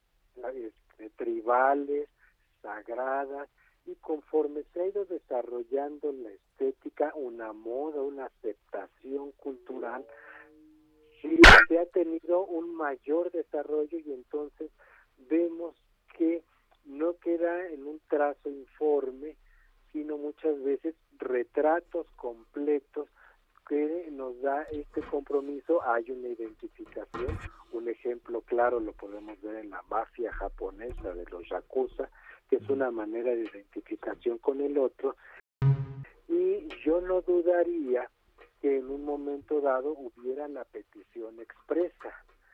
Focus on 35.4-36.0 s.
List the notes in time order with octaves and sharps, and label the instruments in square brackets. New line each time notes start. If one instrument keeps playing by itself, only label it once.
[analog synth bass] C#3